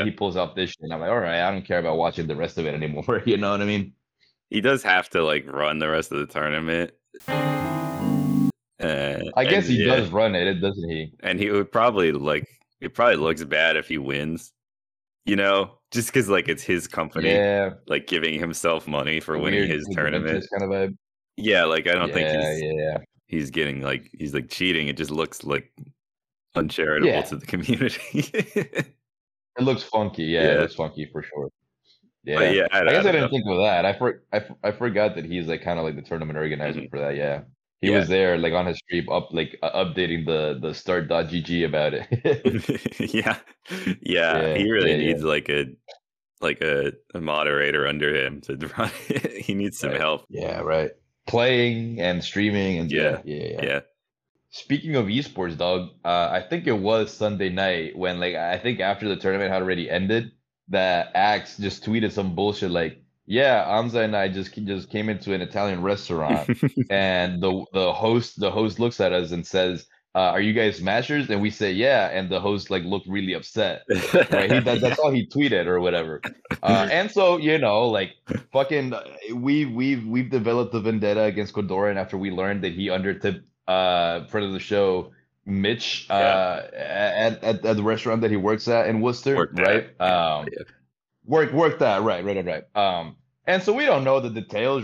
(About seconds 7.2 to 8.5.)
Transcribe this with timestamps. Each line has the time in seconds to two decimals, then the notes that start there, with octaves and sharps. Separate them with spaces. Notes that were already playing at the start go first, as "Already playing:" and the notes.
7.28 D3 D#3 C4 D4 G#4
7.60 F#2 D#3 E4
7.98 D3 G3 A#3 B3 C#4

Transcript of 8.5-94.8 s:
Uh, I guess and, he yeah, does run it, doesn't he? and he would probably like it probably looks bad if he wins, you know, just because like it's his company, Yeah, like giving himself money for winning his tournament. kind of vibe. Yeah, like I don't yeah, think he's yeah, he's getting like he's like cheating. It just looks like uncharitable Yeah. to the community. It looks funky. Yeah, Yeah. it looks funky for sure. Yeah. But yeah, I, I guess I don't didn't know. think of that. I for, I, f- I forgot that he's like kind of like the tournament organizer Mhm. for that. Yeah, he Yeah. was there like on his stream up like uh, updating the the start.gg about it. yeah. yeah, Yeah, He really yeah, yeah. needs like a like a, a moderator under him to run. he needs some Right. help. yeah, right. Playing and streaming and yeah, Yeah. yeah, yeah. Yeah. Speaking of esports, dog, uh, I think it was Sunday night when like I think after the tournament had already ended, that Axe just tweeted some bullshit like, "Yeah, Anza and I just just came into an Italian restaurant." and the the host the host looks at us and says, uh, "Are you guys smashers?" And we say, "Yeah." And the host like looked really upset. Right? He, that, that's all he tweeted or whatever. Uh, and so you know, like fucking, we we've we've developed a vendetta against Kodorin after we learned that he undertipped uh friend of the show. Mitch uh, at, at at the restaurant that he works at in Worcester, right? Um, yeah. work work that right right right right um and so we don't know the details